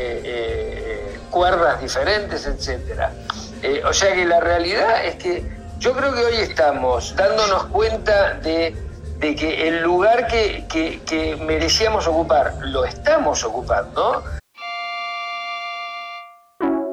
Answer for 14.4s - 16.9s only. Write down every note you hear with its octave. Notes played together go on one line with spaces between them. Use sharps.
F5 D6
C#4 E4 F#4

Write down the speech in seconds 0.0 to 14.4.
eh, cuerdas diferentes, etcétera. o sea que la realidad es que yo creo que hoy estamos dándonos cuenta de de que el lugar que, que, merecíamos ocupar lo estamos ocupando